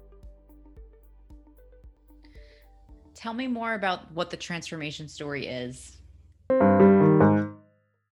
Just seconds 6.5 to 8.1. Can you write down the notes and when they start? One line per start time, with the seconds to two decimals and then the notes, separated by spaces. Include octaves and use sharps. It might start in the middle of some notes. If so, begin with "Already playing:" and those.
Already playing: C4
6.60 G2
6.80 G3
7.00 D#3
7.20 G#2